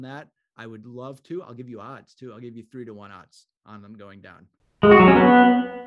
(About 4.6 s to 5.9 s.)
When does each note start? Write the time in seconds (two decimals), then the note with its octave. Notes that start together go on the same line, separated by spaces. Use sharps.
4.83 G#3
4.91 F#4
5.00 F#3
5.08 C#4
5.16 B3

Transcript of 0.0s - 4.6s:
that, I would love to. I'll give you odds too. I'll give you three to one odds on them going down.